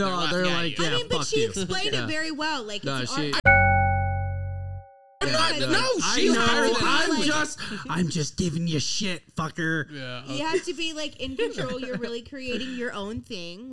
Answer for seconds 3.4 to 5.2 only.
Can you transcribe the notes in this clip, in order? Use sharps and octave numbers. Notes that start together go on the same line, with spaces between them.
F#1 C#5 G5 F#6 C#7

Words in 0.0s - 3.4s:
No, laughing they're like, you. yeah. I mean, but fuck she you. explained it very well. Like No, it's she- art.